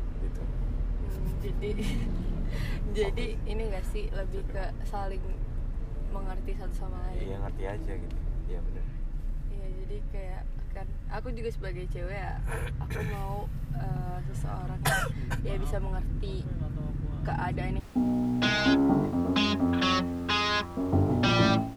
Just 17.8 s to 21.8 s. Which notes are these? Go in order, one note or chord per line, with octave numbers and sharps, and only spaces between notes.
B1 B2
C2 C3 G#3
C#2 C#3
G1 G2
F2
F#2
F#2 G#3
F2
F#3
G#3
F#2
G1 G2
B1 B2
A#1 A#2 G3
A1 A2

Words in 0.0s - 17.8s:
gitu. Jadi jadi ini gak sih lebih ke saling mengerti satu sama lain. Iya ngerti aja gitu. Iya bener. Iya jadi kayak kan aku juga sebagai cewek ya aku mau eh, seseorang yang ya bisa mengerti keadaannya